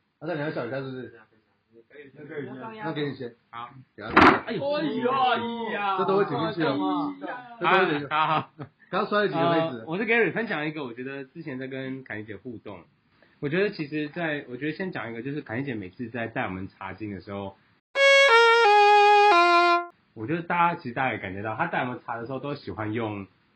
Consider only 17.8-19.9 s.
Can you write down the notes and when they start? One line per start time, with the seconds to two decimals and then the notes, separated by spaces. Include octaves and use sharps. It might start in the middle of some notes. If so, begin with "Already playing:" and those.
17.97 C#5
18.31 A#4
18.65 G#4
19.32 F4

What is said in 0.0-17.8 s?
那再你要笑一下是不是？那给你先。好，给他。哎呀，这都会剪进去的吗？这都会剪进去。好好。刚摔了几个杯子。我是 Gary，分享一个，我觉得之前在跟凯妮姐互动，我觉得其实在，我觉得先讲一个，就是凯妮姐每次在带我们查经的时候，